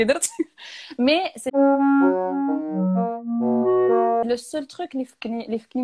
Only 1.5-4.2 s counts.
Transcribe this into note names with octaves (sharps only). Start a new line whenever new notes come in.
C#4
C#4
F#3
C#4
D#3
F#3
A#3
A#3
B2
F#4
A#3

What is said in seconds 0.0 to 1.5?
اللي درت مي سي